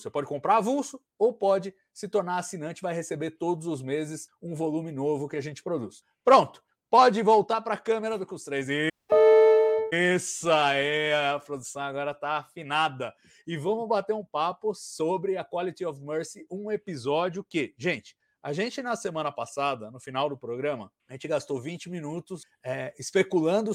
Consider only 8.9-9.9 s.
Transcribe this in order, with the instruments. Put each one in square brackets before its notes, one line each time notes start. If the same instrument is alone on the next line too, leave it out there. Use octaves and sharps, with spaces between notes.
[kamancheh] A4 [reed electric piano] D#5